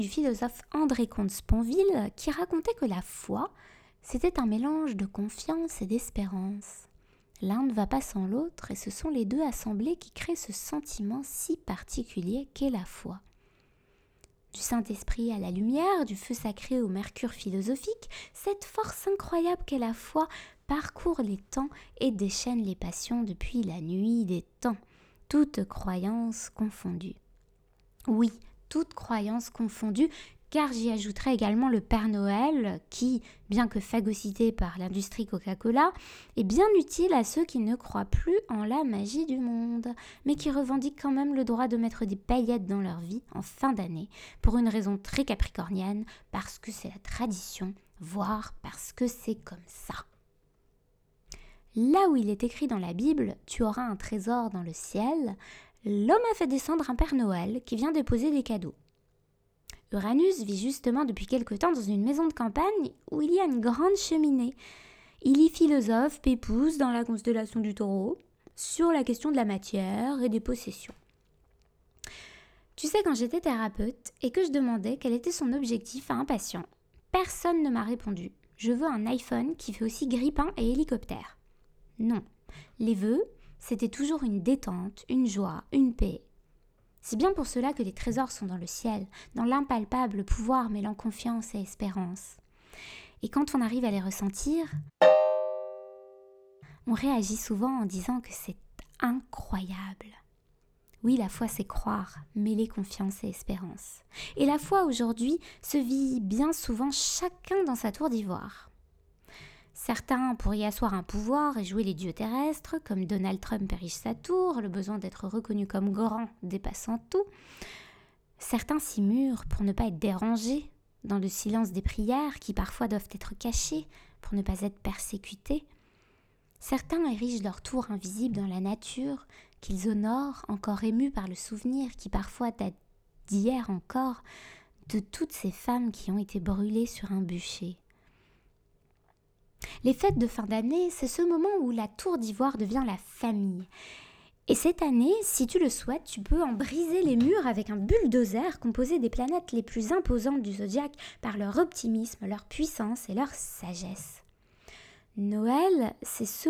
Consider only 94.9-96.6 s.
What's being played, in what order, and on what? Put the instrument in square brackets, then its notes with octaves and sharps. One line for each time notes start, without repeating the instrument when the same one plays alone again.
[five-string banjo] G4 C5 D#5 A5